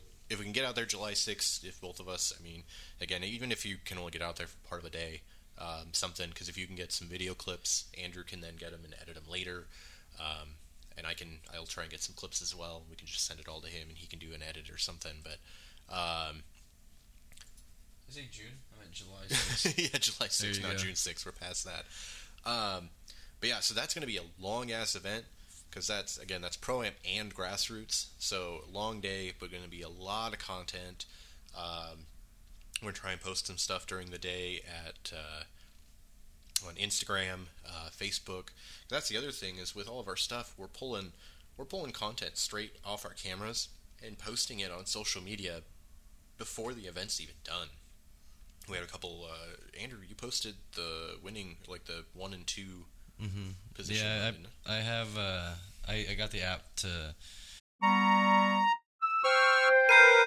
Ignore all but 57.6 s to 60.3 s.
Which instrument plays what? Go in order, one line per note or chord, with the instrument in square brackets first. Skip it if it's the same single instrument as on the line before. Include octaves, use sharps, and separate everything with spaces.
[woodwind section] G3 B3 C#6 [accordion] A#5
[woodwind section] E6
[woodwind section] C5 G5 [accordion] C#6 E6 F6
[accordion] A#4 B4 [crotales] G6 C7 D#7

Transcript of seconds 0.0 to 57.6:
if we can get out there July sixth, if both of us, I mean, again, even if you can only get out there for part of a day, um, something, because if you can get some video clips, Andrew can then get them and edit them later, um, and I can, I'll try and get some clips as well. We can just send it all to him, and he can do an edit or something. But um, I say June? I meant July 6th. yeah, July sixth, you not go. June sixth. We're past that. Um, but yeah, so that's going to be a long ass event because that's again that's pro am and grassroots. So long day, but going to be a lot of content. Um, we're trying to post some stuff during the day at uh, on Instagram, uh, Facebook. That's the other thing is with all of our stuff, we're pulling we're pulling content straight off our cameras and posting it on social media before the event's even done. We had a couple. Uh, Andrew, you posted the winning, like the one and two Mm-hmm. position. Yeah. I, I have. Uh, I, I got the app to